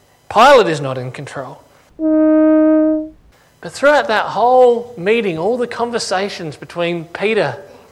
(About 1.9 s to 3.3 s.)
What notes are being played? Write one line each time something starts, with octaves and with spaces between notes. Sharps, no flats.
D#4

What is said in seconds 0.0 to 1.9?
Pilate is not in control.